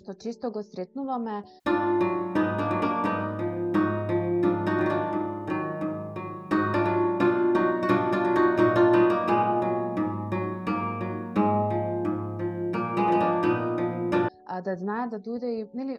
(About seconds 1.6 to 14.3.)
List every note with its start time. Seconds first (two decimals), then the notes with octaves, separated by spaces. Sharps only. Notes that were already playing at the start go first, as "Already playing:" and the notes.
1.66 G#2 D4 F4
2.01 F#3
2.35 G#2 B3 D#4
2.58 A#3 D4
2.71 F#3
2.82 A#3 D4
3.04 G#2 B3 D#4
3.39 F3
3.74 G#2 D#4 F#4
4.09 F3
4.43 G#2 D4 F4
4.67 D#4 F#4
4.78 D#3 F#3
4.86 D4 F4 F#4
5.13 G#2
5.47 D#3 F#3
5.81 G#2
6.16 F#3
6.51 G#2 D#4 F#4
6.74 D4 F4
6.85 F#3
7.20 B2 D4 F4
7.55 F#3 D#4 F#4
7.83 F#4
7.89 B2 D4 F4
8.12 D4 F4
8.25 F#3
8.36 D#4 F#4
8.57 A#2 D#4 F#4
8.76 D4 F4
8.93 F#3 B3 D#4
9.10 A#3
9.28 A#2 G#3 B3
9.62 F#3
9.97 G#2
10.32 F#3
10.67 G#2 A#3
11.01 F#3
11.36 G#2 G#3
11.70 F3
12.05 G#2
12.39 F3
12.73 A#2 A#3
12.97 G#3 B3
13.08 F3 B3
13.20 A#3 D4
13.43 A#2 B3 D#4
13.78 F3
14.12 B2 D4 F4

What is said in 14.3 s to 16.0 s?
а, да знае да дојде и нели